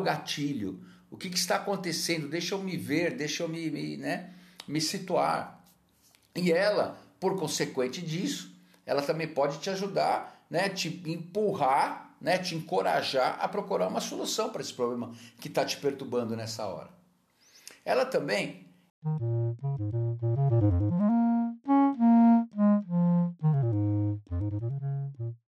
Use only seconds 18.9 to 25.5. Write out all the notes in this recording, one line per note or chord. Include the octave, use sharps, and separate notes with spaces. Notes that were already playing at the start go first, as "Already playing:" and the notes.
D#3
A#2
C#3
G#2
A#2
A#2
C#3
A#2
G#2
F2
G#2
F3
G#3
A#3
C#4
A#3
G#3
F3
D#3
C#3
A#2
G#2
F2
G#2
G#2
A#2
C#3
C#3
A#2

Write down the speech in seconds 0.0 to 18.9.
gatilho, o que, que, está acontecendo, deixa eu me ver, deixa eu me, me né? Me situar. E ela, por consequente disso, ela também pode te ajudar, né, te empurrar, né, te encorajar a procurar uma solução para esse problema que está te perturbando nessa hora. Ela também,